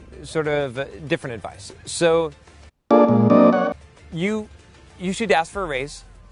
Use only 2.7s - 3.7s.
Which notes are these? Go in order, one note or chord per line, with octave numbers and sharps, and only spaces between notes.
A#3 D4 F4 G#4 A4 D5
A#2 G#3
F#3 A#3 C4 D4 D5 D#5
C#5 F#5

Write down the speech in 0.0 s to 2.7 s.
sort of uh, different advice. So